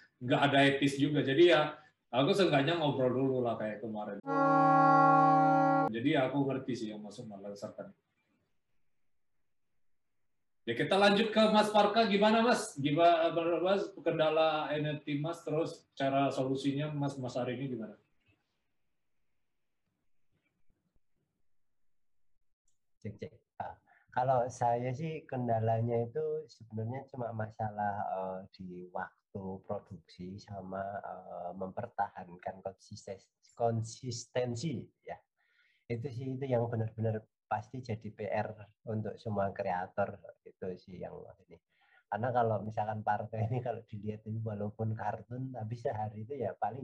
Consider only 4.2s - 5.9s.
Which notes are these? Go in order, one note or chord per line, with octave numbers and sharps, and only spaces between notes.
D#3 C#4